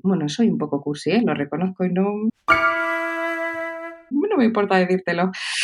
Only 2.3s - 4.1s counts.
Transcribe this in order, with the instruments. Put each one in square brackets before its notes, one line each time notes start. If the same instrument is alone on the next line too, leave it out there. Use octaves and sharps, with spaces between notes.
[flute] E4 [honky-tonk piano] D6 F6 C#7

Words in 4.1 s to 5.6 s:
me importa decírtelo,